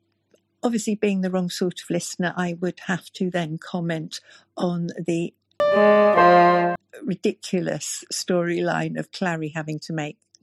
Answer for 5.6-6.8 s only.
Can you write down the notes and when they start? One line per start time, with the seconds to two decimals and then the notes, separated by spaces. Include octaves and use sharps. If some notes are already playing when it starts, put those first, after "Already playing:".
Already playing: D5
5.74 G#3
6.17 F3 C5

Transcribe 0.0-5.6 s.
Obviously, being the wrong sort of listener, I would have to then comment on the